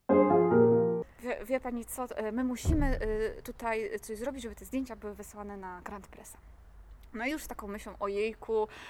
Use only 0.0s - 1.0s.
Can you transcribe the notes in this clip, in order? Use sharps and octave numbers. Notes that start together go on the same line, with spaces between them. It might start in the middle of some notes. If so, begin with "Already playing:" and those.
G2 G#4 C5
F3 F4 G#4
A#2 G4 A#4
F3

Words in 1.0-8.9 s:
wie, wie pani co, y, my musimy y, tutaj coś zrobić, żeby te zdjęcia były wysłane na Grand Pressa. No i już z taką myślą, ojejku,